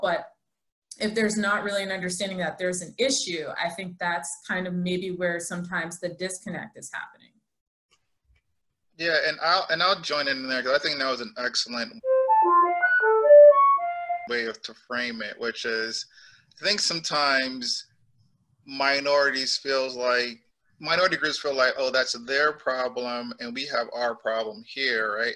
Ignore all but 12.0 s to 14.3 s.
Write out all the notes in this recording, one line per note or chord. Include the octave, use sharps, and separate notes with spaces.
C5
A5
F4
F5
F#6
A4
D5
C#6
F5
F5